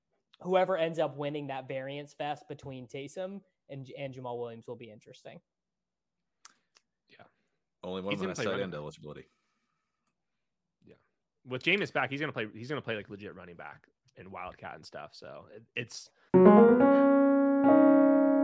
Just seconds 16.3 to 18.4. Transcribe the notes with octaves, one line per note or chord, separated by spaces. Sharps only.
F#3
G#3
A#3
B3
C#4
C#4
D#4